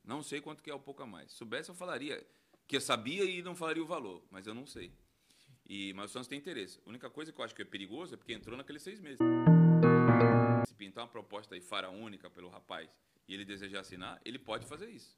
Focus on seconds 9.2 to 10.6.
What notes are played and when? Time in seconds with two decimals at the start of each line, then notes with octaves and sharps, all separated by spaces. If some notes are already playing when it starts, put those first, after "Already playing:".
Already playing: B2 E4
9.47 E3
9.83 B2 A#4
10.08 A#2
10.20 A#4
10.32 A#2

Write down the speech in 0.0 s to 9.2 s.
Não sei quanto que é o pouco a mais. Se soubesse, eu falaria que eu sabia e não falaria o valor, mas eu não sei. E, mas o Santos tem interesse. A única coisa que eu acho que é perigoso é porque entrou naqueles seis meses.